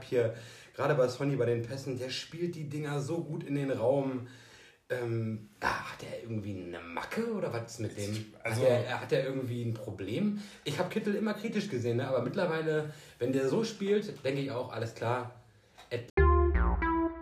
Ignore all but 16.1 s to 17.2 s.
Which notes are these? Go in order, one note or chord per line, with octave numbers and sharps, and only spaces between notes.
D2 F4 G4
A#1
E4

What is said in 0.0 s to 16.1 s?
hier gerade bei Sonny bei den Pässen, der spielt die Dinger so gut in den Raum. Ähm, ah, hat er irgendwie eine Macke oder was ist mit dem? Also, hat, er, hat er irgendwie ein Problem? Ich habe Kittel immer kritisch gesehen, ne? aber mittlerweile, wenn der so spielt, denke ich auch, alles klar, es